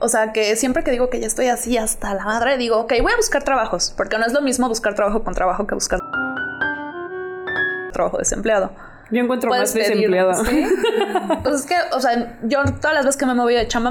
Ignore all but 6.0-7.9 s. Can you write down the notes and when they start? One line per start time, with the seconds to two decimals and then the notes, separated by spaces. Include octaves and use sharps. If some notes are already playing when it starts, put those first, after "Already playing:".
Already playing: E6
6.13 C4 F6
6.37 F#6
6.61 D4 G6
6.76 D4
6.93 F4
7.08 F#4
7.47 A6
7.56 G#6